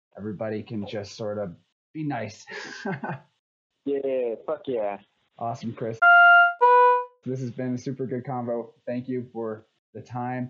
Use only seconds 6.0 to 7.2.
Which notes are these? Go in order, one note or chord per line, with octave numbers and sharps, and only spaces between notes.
F5
B4